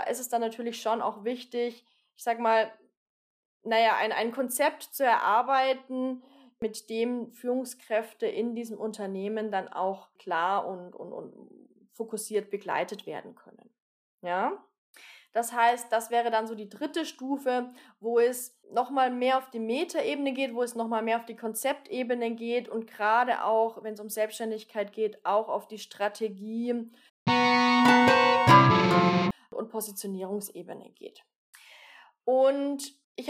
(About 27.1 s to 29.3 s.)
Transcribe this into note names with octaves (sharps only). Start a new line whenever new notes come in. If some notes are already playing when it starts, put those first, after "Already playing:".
B3 F#5 A#5 C#6
B3 A5
B4 C5
C3 G3 E4 C#5
F#3 F4 A4
F3